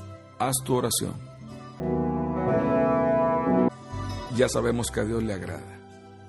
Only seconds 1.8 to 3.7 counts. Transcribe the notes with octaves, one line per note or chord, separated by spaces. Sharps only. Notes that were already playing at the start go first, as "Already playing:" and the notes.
Already playing: D#2 D#3 E3 F#3 B3 F#4
F#3
C#2 B2 E3 A3
B2 F#3 B3 D#4 A4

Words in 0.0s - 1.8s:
haz tu oración.